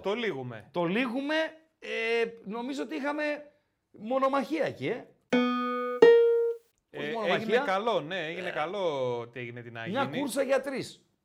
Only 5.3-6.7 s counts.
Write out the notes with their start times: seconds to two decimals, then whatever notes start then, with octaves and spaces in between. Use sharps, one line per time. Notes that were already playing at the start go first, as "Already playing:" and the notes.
5.33 B3
6.02 A#4